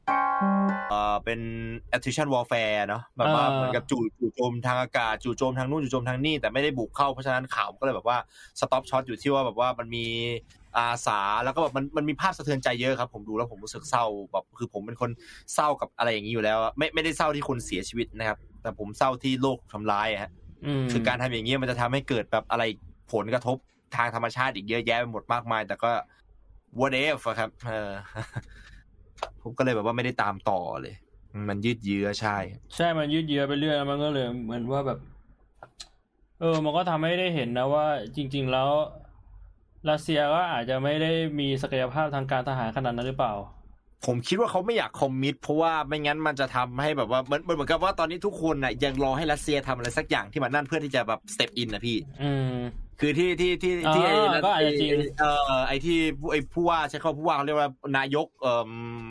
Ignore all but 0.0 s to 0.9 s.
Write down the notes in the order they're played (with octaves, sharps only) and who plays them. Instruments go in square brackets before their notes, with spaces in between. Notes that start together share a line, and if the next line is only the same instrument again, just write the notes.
[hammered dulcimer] C#4 C5 D#5 [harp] G5 C#7
[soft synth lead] G3
[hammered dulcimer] B4 C#5 A5